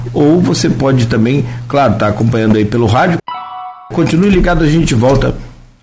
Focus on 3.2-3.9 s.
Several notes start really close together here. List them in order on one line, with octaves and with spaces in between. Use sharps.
B5 E6 F#5 D6 C#6